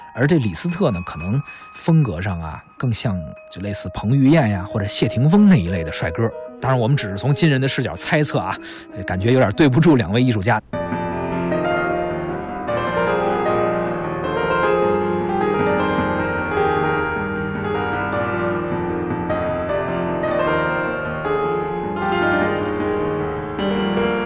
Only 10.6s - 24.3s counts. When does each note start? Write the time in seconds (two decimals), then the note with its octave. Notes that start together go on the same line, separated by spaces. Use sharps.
10.73 F2 D5
10.92 F2
11.12 C3
11.32 F3
11.51 D#3 D#5
11.65 F5
11.71 D#2
11.77 D#5
11.90 D#3
12.10 D#2
12.29 C2
12.49 C2
12.67 A#2 D5
12.77 C5
12.87 F3 D5
12.97 A#4
13.06 C2 G#4
13.20 G4
13.26 C2
13.32 G#4
13.46 A#2 D#5
13.65 F3
13.85 D#2
14.04 D#2
14.24 D3 C5
14.37 A#4
14.43 F3
14.50 C5
14.63 F3 G#4
14.82 G2
15.01 F3
15.21 G2
15.29 G4
15.41 D#3 G#4
15.54 A#4
15.59 F2
15.67 D5
15.79 D#3 C5
15.98 F2
16.19 D#3 A#4
16.37 D#2
16.51 G#4
16.57 D#3 G4
16.70 G#4
16.77 D#2
16.84 A#4
16.96 D#3
17.16 G2
17.35 D#3
17.55 G2
17.64 G#4
17.74 C2 A#4
17.93 C2
18.12 A#2 D5
18.33 F3
18.51 D#3
18.72 F2
18.90 D#3
19.10 F2
19.29 D2 D#5
19.49 D2
19.69 C3 D5
19.88 F3
20.07 D#3
20.23 D#5
20.28 D#2 D5
20.39 C5
20.46 D#3 A#4
20.66 D#2
20.85 D#2
21.05 D#2
21.25 D3 G#4
21.44 F3
21.64 F3
21.83 G2
21.96 F4
22.02 F3 G4
22.12 F4
22.21 G2 D#4
22.32 D4
22.41 D#3 G#3
22.61 D#2
22.80 D#3 G#3
23.00 D#2
23.19 D2
23.38 D2
23.57 D3 G3
23.71 A#3
23.78 F3
23.97 D2 A#3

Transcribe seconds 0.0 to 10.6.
而这李斯特呢，可能风格上啊更像就类似彭于晏呀或者谢霆锋那一类的帅哥。当然我们只是从今人的视角猜测啊，感觉有点对不住两位艺术家。